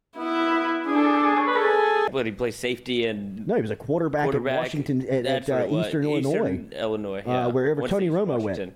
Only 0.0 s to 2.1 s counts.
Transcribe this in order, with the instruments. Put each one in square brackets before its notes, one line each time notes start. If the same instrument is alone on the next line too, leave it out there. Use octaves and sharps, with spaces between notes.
[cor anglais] B3 [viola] E4
[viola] D4 [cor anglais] G#4
[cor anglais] A4
G#4
A4
G#4
C#5
B4
[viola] G#4 [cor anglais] A4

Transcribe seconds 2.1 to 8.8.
He, what, he plays safety and no, he was a quarterback, quarterback. at Washington at, at uh, it was. Eastern Illinois, Illinois, yeah. uh, wherever What's Tony Romo went, Washington?